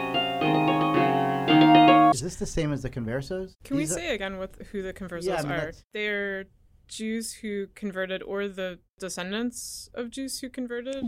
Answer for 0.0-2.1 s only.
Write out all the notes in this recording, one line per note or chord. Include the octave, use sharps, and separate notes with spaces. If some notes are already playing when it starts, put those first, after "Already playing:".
Already playing: C3 F#3 C#4 D#5
F5
D#3 G#3 C4 D#5
D#5
C#5
D#5
C#3 F#3 C4
D#3 A#3 D#4 F5
F5
D#5
C#5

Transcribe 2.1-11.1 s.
Is this the same as the conversos? Can These we are- say again what who the conversos Yeah, I mean, are? They're Jews who converted or the descendants of Jews who converted?